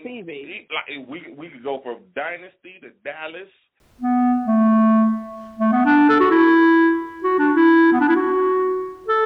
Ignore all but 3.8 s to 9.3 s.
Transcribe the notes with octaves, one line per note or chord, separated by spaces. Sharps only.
B3
A3
A3
B3
D4
A4
F#4
E4
F#4
D4
E4
B3
D4
E4
F#4
A4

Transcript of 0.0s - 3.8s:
mean, TV. Like we we could go from Dynasty to Dallas,